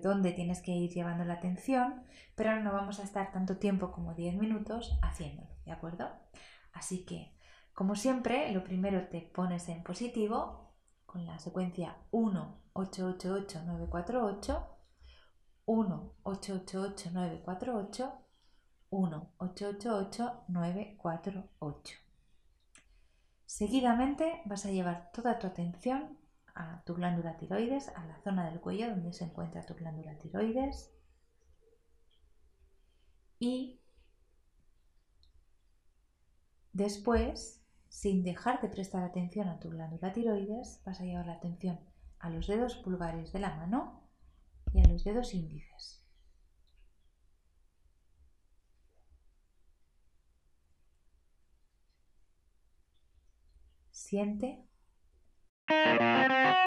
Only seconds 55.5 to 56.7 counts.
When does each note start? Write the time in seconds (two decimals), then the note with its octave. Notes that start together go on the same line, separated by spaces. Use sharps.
55.70 D#4
55.85 A#2
56.00 A#2
56.15 C4
56.30 C4
56.44 F#4